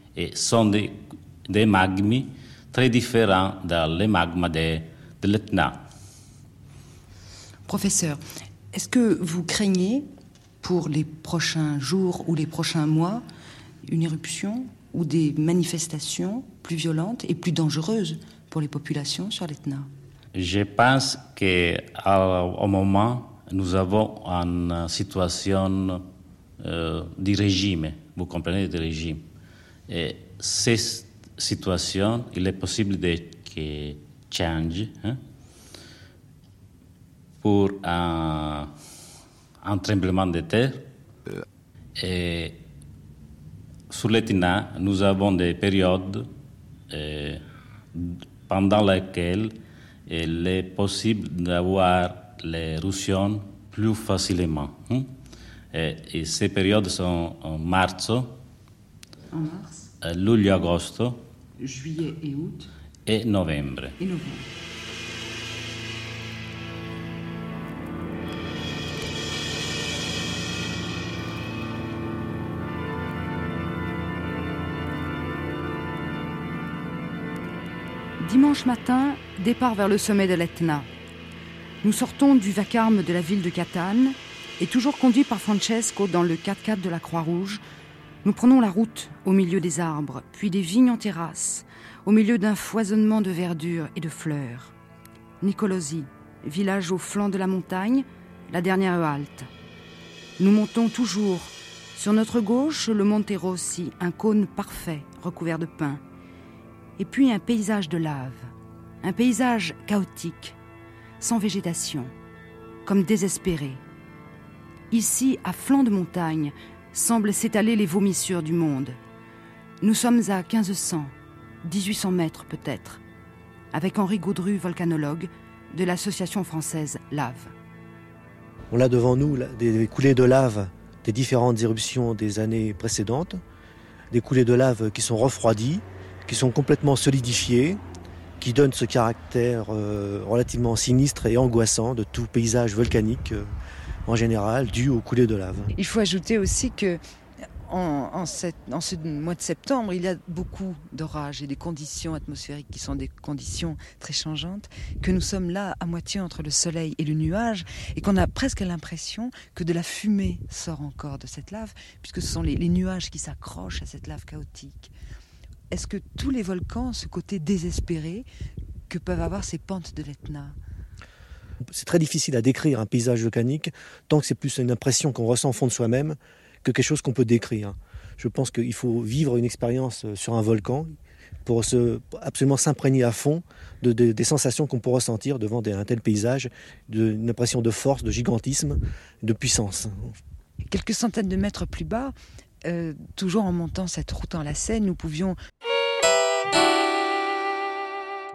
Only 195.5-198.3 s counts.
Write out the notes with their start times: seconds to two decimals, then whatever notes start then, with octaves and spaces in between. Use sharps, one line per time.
195.63 A#4 C#5
196.03 G4 B4 E5 A#5
196.53 D4 E4 F#4